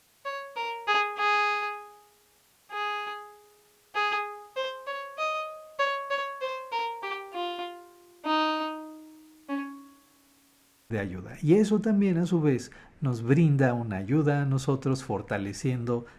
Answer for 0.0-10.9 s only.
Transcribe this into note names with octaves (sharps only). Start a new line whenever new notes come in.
C#5
A#4
G#4
G#4
G#4
G#4
C5
C#5
D#5
C#5
C#5
C5
A#4
G4
F4
D#4
C#4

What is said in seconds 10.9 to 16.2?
de ayuda. Y eso también a su vez nos brinda una ayuda a nosotros fortaleciendo